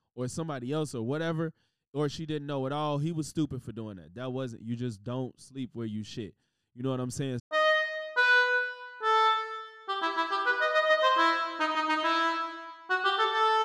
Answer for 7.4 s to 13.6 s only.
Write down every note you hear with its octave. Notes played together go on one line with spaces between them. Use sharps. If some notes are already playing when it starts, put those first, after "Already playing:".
D#5
B4
A4
G4
E4
E4
G4
B4
D#5
D#5
D#5
C5
E4
D#4
D#4
D#4
E4
F#4
G4
A4
A4